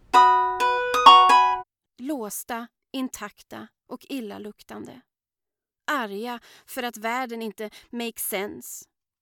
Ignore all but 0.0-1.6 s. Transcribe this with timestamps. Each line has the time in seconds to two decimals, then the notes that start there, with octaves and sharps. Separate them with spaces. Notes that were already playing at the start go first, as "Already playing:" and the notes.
0.13 F#4 B5 D#6
0.60 B4
0.94 D#6
1.06 F#4 A#5 C#6
1.29 G#5 B5